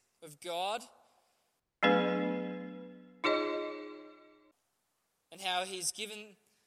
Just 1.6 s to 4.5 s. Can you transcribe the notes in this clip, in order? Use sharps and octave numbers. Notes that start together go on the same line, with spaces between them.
F#3 A3 B3 D4 G#4 B4
D#4 F4 G#4 C#5 D#5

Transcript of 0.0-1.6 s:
of God,